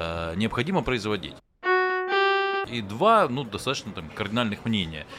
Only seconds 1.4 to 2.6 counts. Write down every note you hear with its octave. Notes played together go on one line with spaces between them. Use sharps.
F#4
G4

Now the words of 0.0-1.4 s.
необходимо производить.